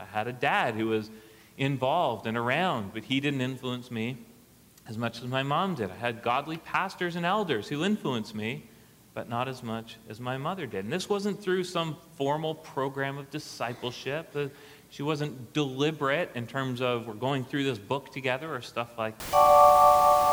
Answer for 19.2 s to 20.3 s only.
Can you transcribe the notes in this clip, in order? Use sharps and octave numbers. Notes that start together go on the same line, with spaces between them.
D5 F#5 G5 A5 C#6 D6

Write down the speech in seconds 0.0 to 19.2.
I had a dad who was involved and around, but he didn't influence me as much as my mom did. I had godly pastors and elders who influenced me, but not as much as my mother did. And this wasn't through some formal program of discipleship. Uh, she wasn't deliberate in terms of we're going through this book together or stuff like